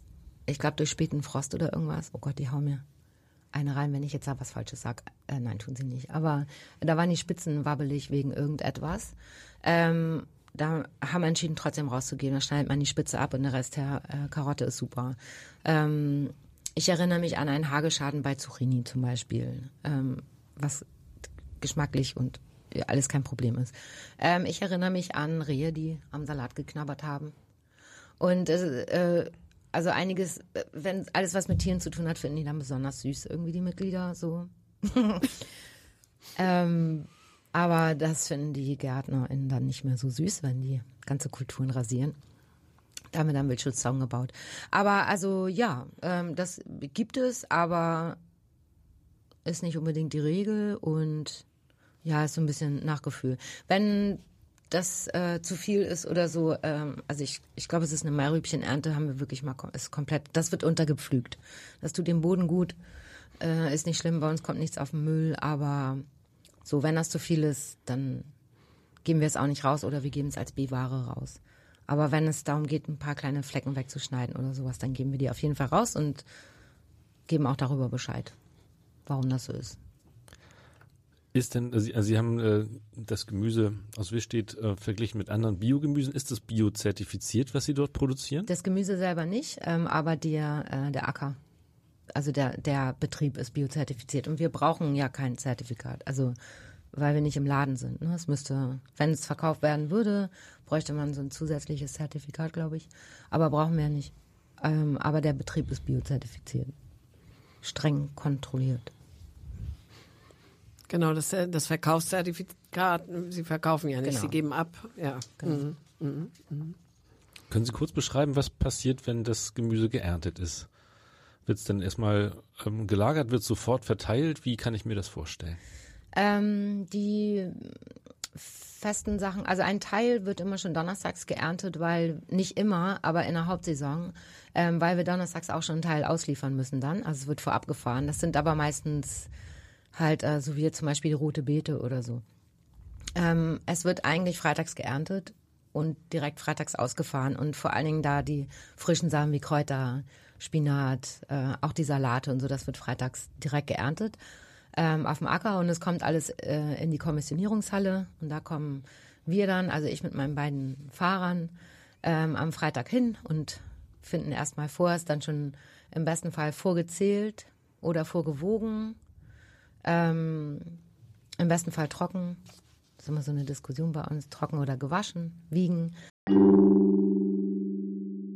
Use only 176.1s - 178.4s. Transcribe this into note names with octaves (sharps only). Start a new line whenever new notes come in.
G3 D4 D#4 F#4 G4